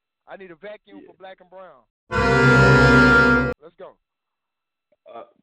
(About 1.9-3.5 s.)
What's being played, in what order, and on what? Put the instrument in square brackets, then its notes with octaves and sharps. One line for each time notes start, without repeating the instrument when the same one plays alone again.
[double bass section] C2 C#3 B3 [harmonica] A#3 F4 B4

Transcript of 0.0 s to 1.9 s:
I need a vacuum Yeah. for black and brown.